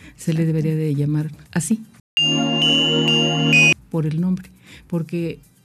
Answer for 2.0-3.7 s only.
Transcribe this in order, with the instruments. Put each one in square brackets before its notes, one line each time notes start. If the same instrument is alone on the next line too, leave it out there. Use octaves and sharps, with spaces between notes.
[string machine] D#3 A#3 C#4 F4 [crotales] F7
[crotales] F#7
F7
D#7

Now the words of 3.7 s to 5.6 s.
por el nombre porque